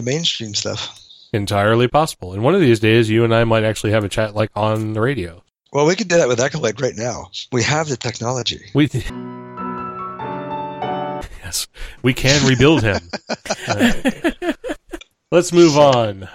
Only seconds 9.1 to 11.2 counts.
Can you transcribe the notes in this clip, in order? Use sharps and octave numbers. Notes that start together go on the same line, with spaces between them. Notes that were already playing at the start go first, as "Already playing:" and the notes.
Already playing: B2 F#3 B3 B5
B2 F#3 B3 E6
E6
C#6
C#3 F#3 A3 D4 A5
A5
C#3 F#3 A3 D4 F#5